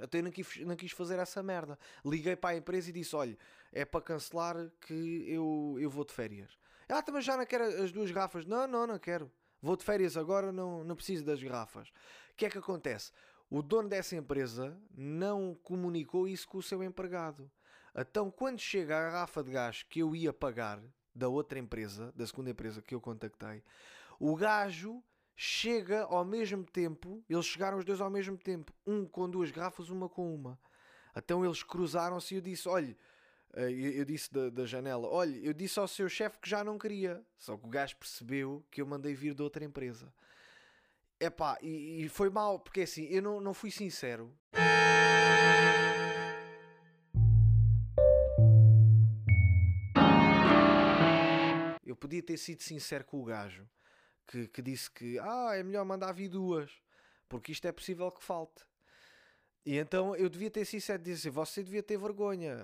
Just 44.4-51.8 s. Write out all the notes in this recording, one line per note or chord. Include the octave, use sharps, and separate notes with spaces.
E3 A4 A#4 G#5 G6
G#1 A2
B1 C5 D5
A2
F2 G#2 C#7
A#1 D#2 G#2 C#4 D#4
F#3 G3 D4 E4 F#4
D#3 E3 C#4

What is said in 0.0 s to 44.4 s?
Até eu não quis, não quis fazer essa merda. Liguei para a empresa e disse: olha, é para cancelar que eu, eu vou de férias. Ah, também já não quero as duas garrafas. Não, não, não quero. Vou de férias agora, não, não preciso das garrafas. O que é que acontece? O dono dessa empresa não comunicou isso com o seu empregado. Então, quando chega a garrafa de gás que eu ia pagar da outra empresa, da segunda empresa que eu contactei, o gajo chega ao mesmo tempo, eles chegaram os dois ao mesmo tempo, um com duas garrafas, uma com uma. Então eles cruzaram-se e eu disse: olha, eh, eu disse da, da janela: olha, eu disse ao seu chefe que já não queria. Só que o gajo percebeu que eu mandei vir de outra empresa. Epá, e, e foi mal, porque assim, eu não, não fui sincero.